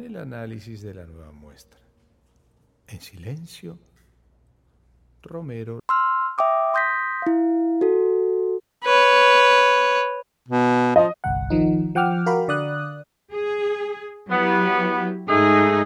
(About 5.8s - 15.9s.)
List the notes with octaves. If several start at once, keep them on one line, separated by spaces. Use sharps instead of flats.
C6 E6 F6
E5 G5 D6 D#6
C6 D#6 G6 A#6 B6
E4 F5
F#4 A4
B4 C#5
B2
F3 D#5
G1 C2 F#5
D#3 F3 D#4
F3 F#5 G5 D6 F6
F#4 A#4 F5 B5
D3 D5 D#6 F#6
G#4
F#3 B3 E4 G4
G#2 A3 D#4 G#4